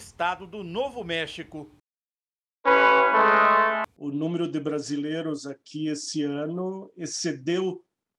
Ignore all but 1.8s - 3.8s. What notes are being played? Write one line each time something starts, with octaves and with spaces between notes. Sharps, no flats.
A1 C#4 B4
G#3 A3